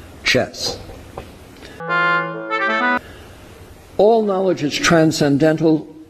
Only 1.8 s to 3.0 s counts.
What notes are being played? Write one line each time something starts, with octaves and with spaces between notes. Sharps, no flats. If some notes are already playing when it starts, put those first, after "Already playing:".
Already playing: E3
A2 F4
A2
A4
G4
A3 A4
B3 B4